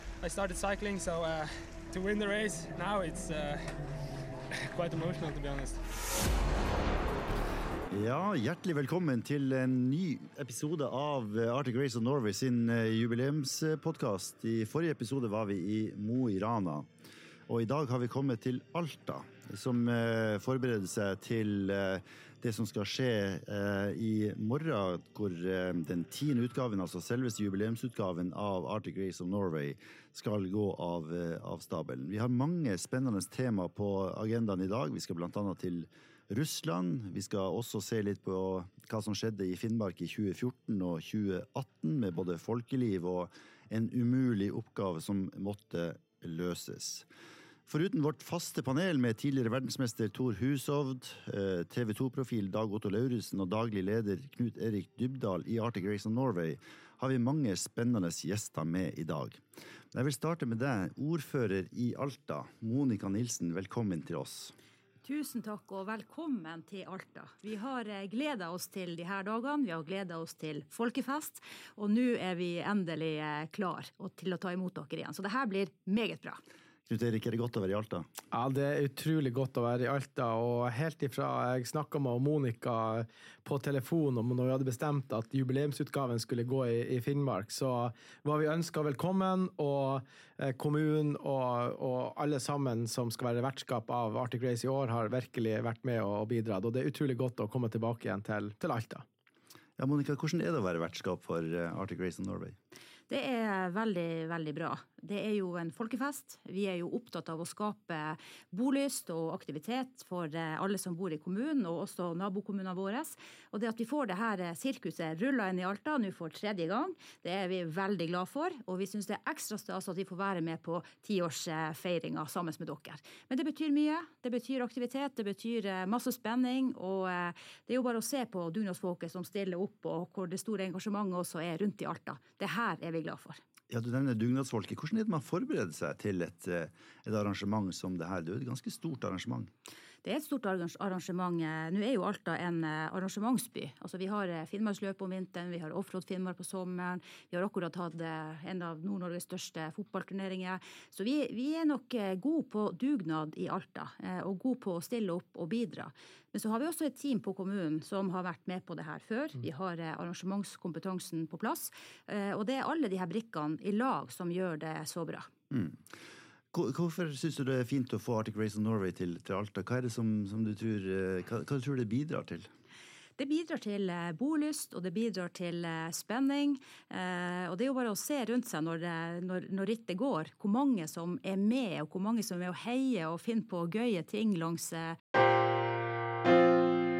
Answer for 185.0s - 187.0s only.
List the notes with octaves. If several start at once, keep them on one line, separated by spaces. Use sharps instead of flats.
A#2 A#3 G4 C5
F3 C4 F4